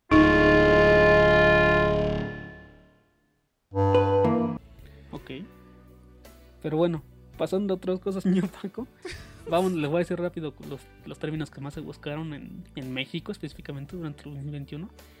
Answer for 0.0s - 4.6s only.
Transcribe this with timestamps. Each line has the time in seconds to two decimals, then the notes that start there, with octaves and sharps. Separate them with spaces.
0.12 D1 G#3 D#4 F4
3.74 G2
3.95 B4
4.24 E3 A#3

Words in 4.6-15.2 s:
Ok. Pero bueno, pasando a otras cosas, señor Paco. Vamos, les voy a decir rápido los, los términos que más se buscaron en, en México, específicamente durante el 2021.